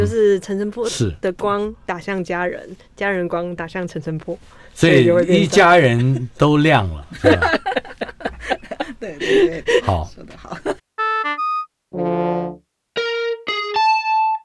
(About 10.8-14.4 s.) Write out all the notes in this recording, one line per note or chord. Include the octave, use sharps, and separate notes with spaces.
A4
D4
D#6
D2 D3 F3
A#4
G#4
A5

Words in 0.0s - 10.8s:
就是陈澄波的光打向家人，家人光打向陈澄波，所以一家人都亮了？对对对，好，说的好。